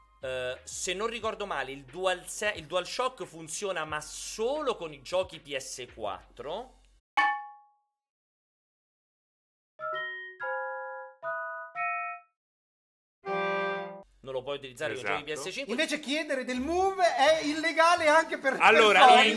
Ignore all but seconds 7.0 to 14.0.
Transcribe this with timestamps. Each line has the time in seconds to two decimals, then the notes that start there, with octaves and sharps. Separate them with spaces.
7.17 G#5 C#6 A6
9.79 D#5 E6 F6
9.93 F#4 A#6 G7
10.40 C5 G#5 B5 F6 G#6
11.23 E5 B5 D#6 F#6
11.75 F5 E6 A#6 C#7 D#7
13.26 F3 G3 G4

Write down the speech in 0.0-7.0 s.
Eh, se non ricordo male, il, DualSe- il DualShock funziona ma solo con i giochi PS4.